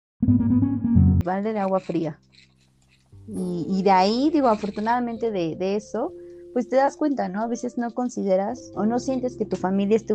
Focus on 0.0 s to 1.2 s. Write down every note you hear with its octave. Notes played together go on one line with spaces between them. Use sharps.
A#3
G#2 B3
A#3
B3
C#4
A#3
F2 C#3 F#3